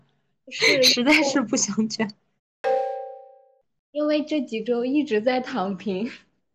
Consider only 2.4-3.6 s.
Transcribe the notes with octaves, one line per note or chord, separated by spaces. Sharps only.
A#4 C5 C#5 G5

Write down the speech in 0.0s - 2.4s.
是， 实在是不想卷，